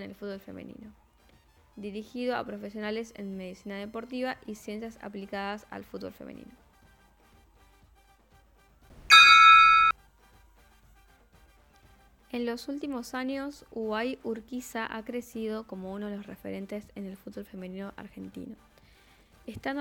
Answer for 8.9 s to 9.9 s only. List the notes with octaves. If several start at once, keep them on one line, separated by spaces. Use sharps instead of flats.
E6 F6 G#6 C#7 D#7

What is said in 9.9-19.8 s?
En los últimos años, Uruguay Urquiza ha crecido como uno de los referentes en el fútbol femenino argentino, estando